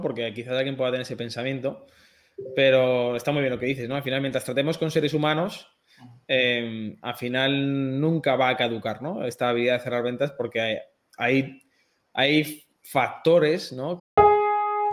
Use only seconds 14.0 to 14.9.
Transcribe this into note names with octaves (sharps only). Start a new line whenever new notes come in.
G#4